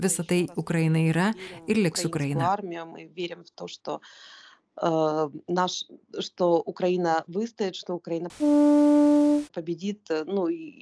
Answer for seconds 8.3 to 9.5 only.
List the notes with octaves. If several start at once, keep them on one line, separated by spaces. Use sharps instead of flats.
D4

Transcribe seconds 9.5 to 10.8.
победит, э, ну и,